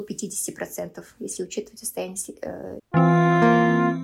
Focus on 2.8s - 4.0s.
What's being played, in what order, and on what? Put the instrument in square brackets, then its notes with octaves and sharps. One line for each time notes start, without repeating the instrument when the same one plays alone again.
[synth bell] E3 C4 [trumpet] F4
[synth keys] A#3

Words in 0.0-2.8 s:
50%, если учитывать состояние э,